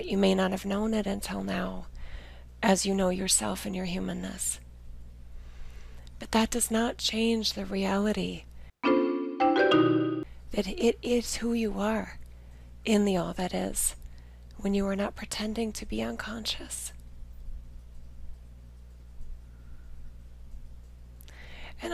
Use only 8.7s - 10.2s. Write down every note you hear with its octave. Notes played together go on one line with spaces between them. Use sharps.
B3 C#4 D4 F4 A4 C5
D4 E4 C5 G5
F#4 G4 B4 C5 D5 G6
B2 D#3 D#4 E4 F#4